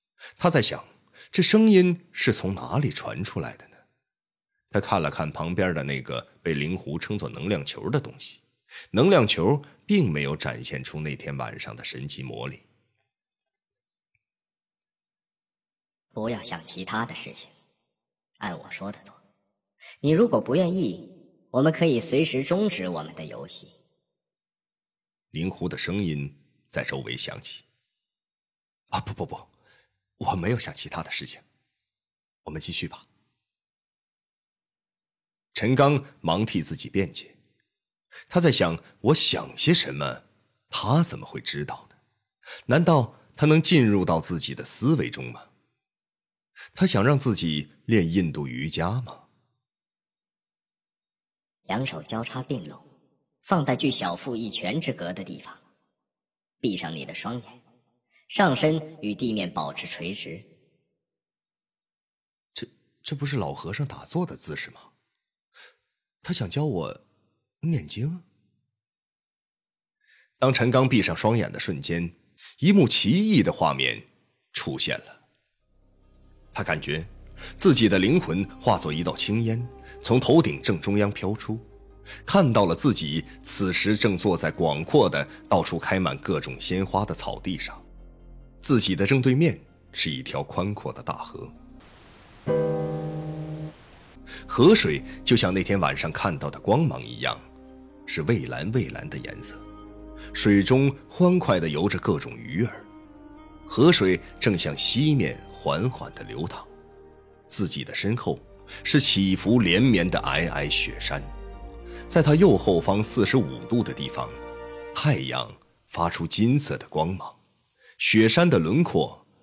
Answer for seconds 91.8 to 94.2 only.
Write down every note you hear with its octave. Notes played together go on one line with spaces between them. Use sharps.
D2 D#3 G4 B4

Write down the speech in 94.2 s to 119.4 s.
河水就像那天晚上看到的光芒一样，是蔚蓝蔚蓝的颜色。水中欢快地游着各种鱼儿，河水正向西面缓缓地流淌，自己的身后是起伏连绵的皑皑雪山，在它右后方四十五度的地方，太阳发出金色的光芒，雪山的轮廓